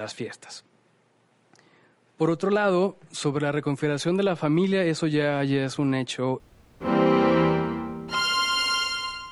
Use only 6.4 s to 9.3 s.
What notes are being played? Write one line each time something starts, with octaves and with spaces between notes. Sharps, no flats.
E2 E3 G3 A#3 C4
C6 F6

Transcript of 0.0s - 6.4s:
las fiestas. Por otro lado, sobre la reconfiguración de la familia, eso ya, ya es un hecho